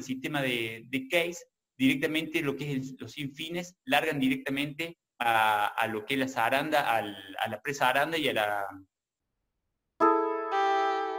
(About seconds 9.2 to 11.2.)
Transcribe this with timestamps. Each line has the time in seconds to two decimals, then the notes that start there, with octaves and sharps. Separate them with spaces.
10.00 E4 G#4 A4
10.52 G4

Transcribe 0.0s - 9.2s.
sistema de, case, directamente lo que es los infines largan directamente a, lo que es la zaranda, a la presa aranda y a la,